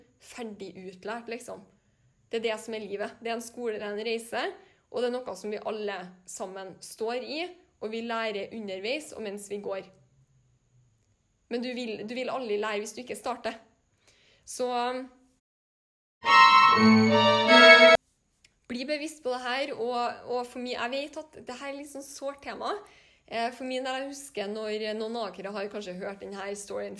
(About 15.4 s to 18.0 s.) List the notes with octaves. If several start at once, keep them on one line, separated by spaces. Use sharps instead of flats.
A#5 C6 C#6 E6
A2 A3 C#7
A3 D5 A#5
B3 A#4 E5 A#5 G#6 C#7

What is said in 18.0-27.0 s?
bli bevisst på det her. Og, og for meg, jeg vet at det her er litt sånn sårt tema. Eh, for min del, jeg husker når noen av dere har kanskje hørt denne storyen